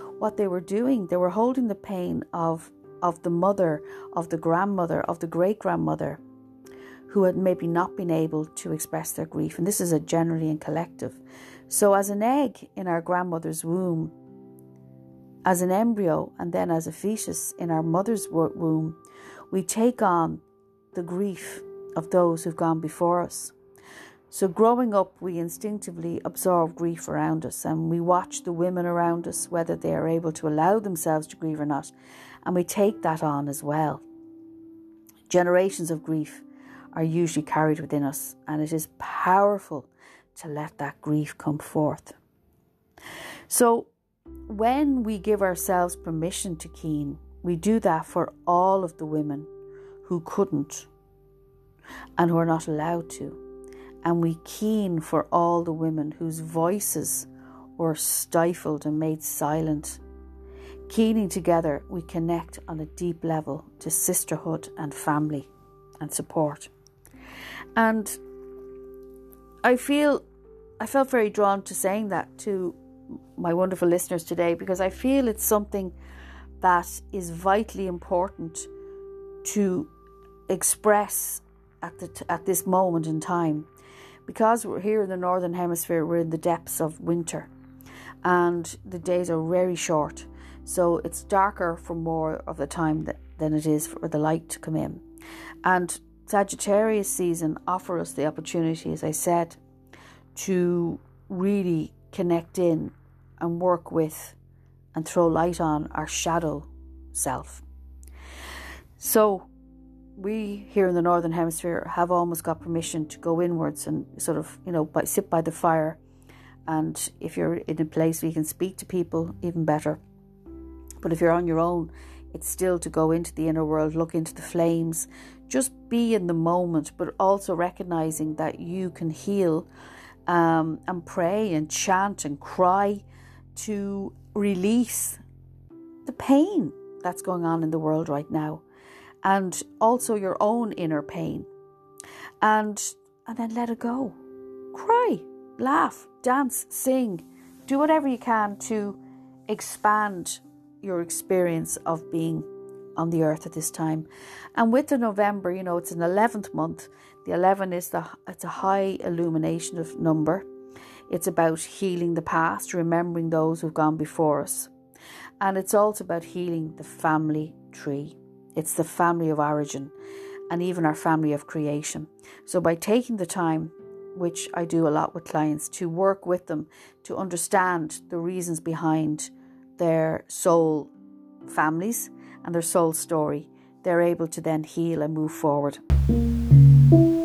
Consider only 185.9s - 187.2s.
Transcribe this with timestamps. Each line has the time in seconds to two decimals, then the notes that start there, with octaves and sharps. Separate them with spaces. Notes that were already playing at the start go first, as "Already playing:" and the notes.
Already playing: C#2
186.09 A#3
186.51 C#3
186.92 E4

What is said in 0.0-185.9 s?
what they were doing, they were holding the pain of of the mother, of the grandmother, of the great grandmother, who had maybe not been able to express their grief. And this is a generally and collective. So, as an egg in our grandmother's womb, as an embryo, and then as a fetus in our mother's womb, we take on the grief of those who've gone before us. So, growing up, we instinctively absorb grief around us and we watch the women around us, whether they are able to allow themselves to grieve or not, and we take that on as well. Generations of grief are usually carried within us, and it is powerful to let that grief come forth. So, when we give ourselves permission to keen, we do that for all of the women who couldn't and who are not allowed to. And we keen for all the women whose voices were stifled and made silent. Keening together, we connect on a deep level to sisterhood and family and support. And I feel, I felt very drawn to saying that to my wonderful listeners today because I feel it's something that is vitally important to express at the at this moment in time. Because we're here in the northern hemisphere we're in the depths of winter and the days are very short. So it's darker for more of the time that, than it is for the light to come in. And Sagittarius season offer us the opportunity as I said to really connect in and work with and throw light on our shadow self. So we here in the northern hemisphere have almost got permission to go inwards and sort of you know by, sit by the fire. And if you're in a place where you can speak to people even better. But if you're on your own It's still to go into the inner world, look into the flames, just be in the moment, but also recognizing that you can heal um, and pray and chant and cry to release the pain that's going on in the world right now and also your own inner pain. And and then let it go. Cry laugh dance sing. Do whatever you can to expand your experience of being on the earth at this time. And with the november you know it's an 11th month. The 11 is the it's a high illumination of number. It's about healing the past remembering those who've gone before us. And it's also about healing the family tree. It's the family of origin and even our family of creation. So, by taking the time, which I do a lot with clients, to work with them to understand the reasons behind their soul families and their soul story, they're able to then heal and move forward.